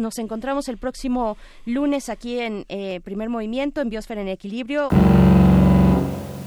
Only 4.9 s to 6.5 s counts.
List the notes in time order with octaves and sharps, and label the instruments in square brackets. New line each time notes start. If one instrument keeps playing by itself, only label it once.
[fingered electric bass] C#2 F#2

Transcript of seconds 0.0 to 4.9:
Nos encontramos el próximo lunes aquí en eh, Primer Movimiento, en Biosfera en Equilibrio.